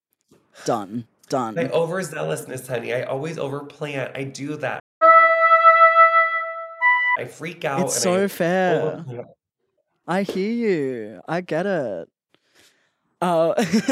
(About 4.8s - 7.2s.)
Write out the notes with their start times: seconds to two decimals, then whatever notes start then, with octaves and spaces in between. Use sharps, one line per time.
5.03 E5
6.82 B5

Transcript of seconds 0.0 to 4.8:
Done. Done. My overzealousness, honey. I always overplant. I do that.